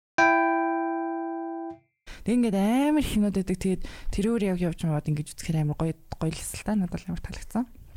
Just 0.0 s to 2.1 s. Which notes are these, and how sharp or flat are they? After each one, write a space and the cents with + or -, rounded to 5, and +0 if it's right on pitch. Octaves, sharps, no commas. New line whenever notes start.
E4 +15 G5 +0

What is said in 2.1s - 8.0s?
Тэг ингээд амар хинод байдаг. Тэгээд тэрөөр яг явж маад ингээд үзэхээр амар гоё гоё л та надад амар таалагдсан.